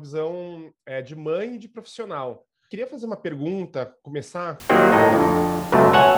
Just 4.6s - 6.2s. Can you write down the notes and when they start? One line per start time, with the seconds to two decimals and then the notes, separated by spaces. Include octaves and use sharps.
4.70 A#2 D#3 F#3 G3 A#3 C4
4.92 A2 D#4
5.13 F2 D3
5.72 C#2 F#2 B2 A3
5.93 C#5 E5 F#5 G#5 A5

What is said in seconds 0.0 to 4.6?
visão é, de mãe e de profissional. Queria fazer uma pergunta, começar